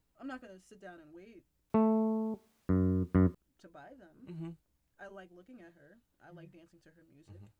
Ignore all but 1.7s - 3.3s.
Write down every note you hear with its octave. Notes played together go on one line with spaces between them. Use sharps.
A3
F#2
F#2